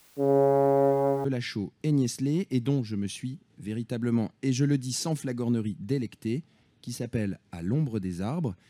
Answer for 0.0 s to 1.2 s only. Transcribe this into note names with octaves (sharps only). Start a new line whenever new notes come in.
C#3